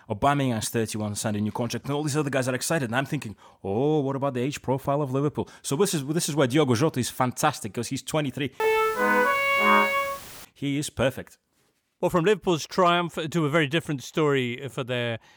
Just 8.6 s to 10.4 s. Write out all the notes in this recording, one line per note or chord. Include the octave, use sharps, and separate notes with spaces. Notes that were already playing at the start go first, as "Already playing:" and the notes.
Already playing: A4
G#3 B3 D#4 B4
C#5
G#3 D#4 F#4